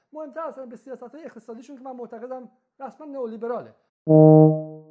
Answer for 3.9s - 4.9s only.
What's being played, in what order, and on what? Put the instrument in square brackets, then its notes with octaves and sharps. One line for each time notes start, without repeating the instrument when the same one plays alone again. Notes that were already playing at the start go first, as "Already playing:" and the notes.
[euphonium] D#3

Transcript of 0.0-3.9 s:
مهمتر اصلا به سیاست های اقتصادیشون که من معتقدم رسما نئولیبراله.